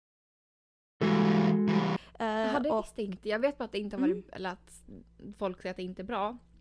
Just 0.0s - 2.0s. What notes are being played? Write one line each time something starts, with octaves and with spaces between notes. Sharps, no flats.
E3 G3 G#3 F#4 A4
E3 G3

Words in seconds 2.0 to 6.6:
Ja, det visste inte jag. vet bara att det inte har varit, mm. eller att folk säger att det inte är bra.